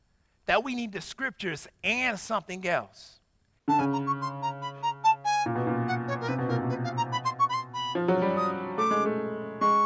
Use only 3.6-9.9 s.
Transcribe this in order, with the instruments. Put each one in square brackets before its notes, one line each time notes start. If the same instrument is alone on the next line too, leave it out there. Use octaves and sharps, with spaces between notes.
[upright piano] D3 [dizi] A5
[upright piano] C#3 [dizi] G#5
[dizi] A#5
C#6
C6
A#5
B5
A#5
A5
G#5
[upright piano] A#2
B2
A#2
[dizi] F#5
C#5
A#4
[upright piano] C3 [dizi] B4
[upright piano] B2
[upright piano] A#2 [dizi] A#4
[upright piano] B2
[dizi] B4
F5
A#5
B5
C6
C#6
B5
C6
B5
[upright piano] F3
F#3
G3
[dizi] D#6
[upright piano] A3 [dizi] D6
[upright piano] G#3
A3
[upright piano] G#3 [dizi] C#6